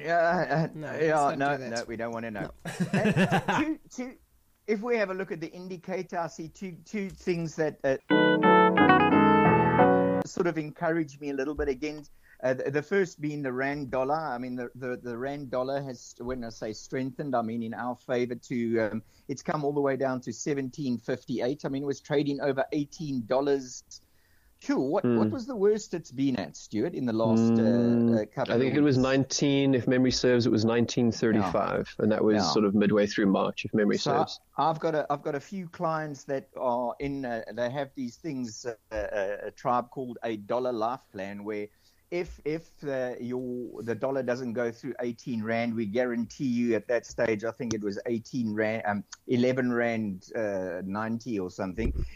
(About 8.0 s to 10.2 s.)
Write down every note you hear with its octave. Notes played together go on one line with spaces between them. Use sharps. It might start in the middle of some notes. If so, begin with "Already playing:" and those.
D#3 F#3 A3 D#4 B4
F#3 A3 E4 A4 B4
F#2 D#3 F#3 B3 G#4
F#4
G#4
F#2 D#3 G#3 A4
E2 B2 A3
F#3 C#4 F#4 B4